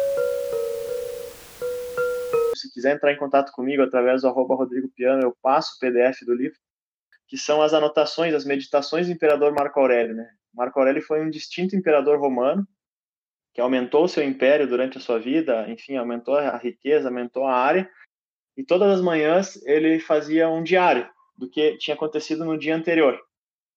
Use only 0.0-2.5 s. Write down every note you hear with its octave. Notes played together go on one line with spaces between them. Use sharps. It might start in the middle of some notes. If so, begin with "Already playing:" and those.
Already playing: C#5
B4
A#4
B4
B4
B4
A#4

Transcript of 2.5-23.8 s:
se quiser entrar em contato comigo através do arroba Rodrigo Piano, eu passo o PDF do livro que são as anotações, as meditações do imperador Marco Aurélio. Né? Marco Aurélio foi um distinto imperador romano que aumentou o seu império durante a sua vida, enfim, aumentou a riqueza, aumentou a área, e todas as manhãs ele fazia um diário do que tinha acontecido no dia anterior.